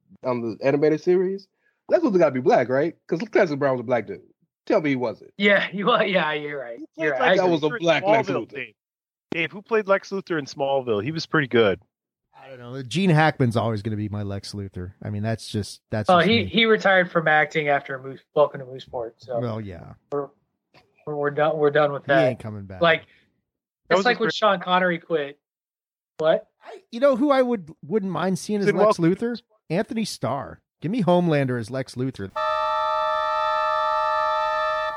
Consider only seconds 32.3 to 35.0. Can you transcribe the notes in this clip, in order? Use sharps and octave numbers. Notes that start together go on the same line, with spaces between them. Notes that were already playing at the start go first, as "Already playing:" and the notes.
D#5 A5 D6 E6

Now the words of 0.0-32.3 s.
on the animated series, Lex Luthor gotta be black, right? Because Clancy Brown was a black dude. Tell me he wasn't. yeah, you are. Yeah, you're right. You're right. I that was a Luthor in black Lex Smallville, Luthor. Dave. Dave, who played Lex Luthor in Smallville? He was pretty good. I don't know. Gene Hackman's always going to be my Lex Luthor. I mean, that's just that's. Oh, he me. he retired from acting after Moose, Welcome to Mooseport. So well, yeah, we're, we're we're done. We're done with that. he ain't coming back. Like That it's like his when Sean Connery quit. What? you know who I would wouldn't mind seeing as Lex Luthor? Anthony Starr. Give me Homelander as Lex Luthor.